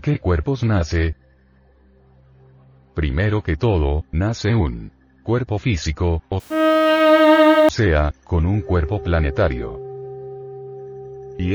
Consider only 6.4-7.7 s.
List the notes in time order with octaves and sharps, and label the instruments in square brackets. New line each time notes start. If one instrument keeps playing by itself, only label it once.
[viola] D#4